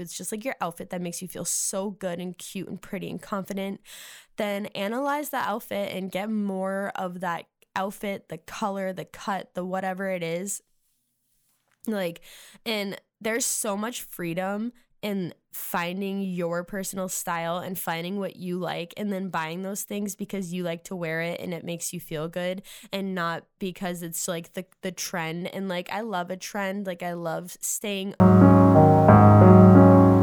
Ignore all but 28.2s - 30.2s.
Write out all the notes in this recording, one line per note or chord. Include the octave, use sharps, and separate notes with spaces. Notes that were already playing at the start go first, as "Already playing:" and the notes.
Already playing: G#2 F#3
C#4
D#3
G#2
F#3
C#4